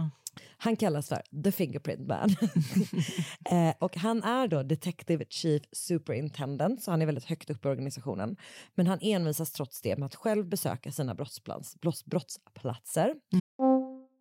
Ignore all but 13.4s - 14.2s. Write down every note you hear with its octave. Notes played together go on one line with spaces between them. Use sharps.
C4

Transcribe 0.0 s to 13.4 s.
Han kallas för The Fingerprint Man. eh, och han är då Detective Chief Superintendent, så han är väldigt högt upp i organisationen. Men han envisas trots det med att själv besöka sina brottsplats, brotts, brottsplatser.